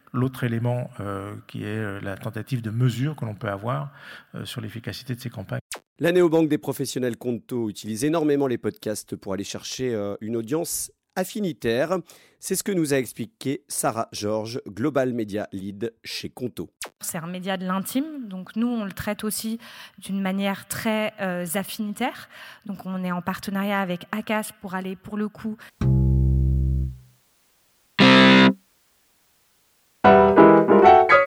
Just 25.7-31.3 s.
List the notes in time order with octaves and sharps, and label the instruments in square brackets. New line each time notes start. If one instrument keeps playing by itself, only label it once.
[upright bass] C2
[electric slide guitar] G3 C4
[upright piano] E1 G3 B4 E5 F#5
E3 G#3 E4 G4 A#4 B4
G3 G#3 E4 F4 A#4
F#4 A4 E5 F#5 G5
C#5 D#6 F6 G#6 B6 C#7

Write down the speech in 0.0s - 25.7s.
l'autre élément euh, qui est la tentative de mesure que l'on peut avoir euh, sur l'efficacité de ces campagnes. La néobanque des professionnels Conto utilise énormément les podcasts pour aller chercher euh, une audience affinitaire. C'est ce que nous a expliqué Sarah Georges, Global Media Lead chez Conto. C'est un média de l'intime, donc nous on le traite aussi d'une manière très euh, affinitaire. Donc on est en partenariat avec Acas pour aller pour le coup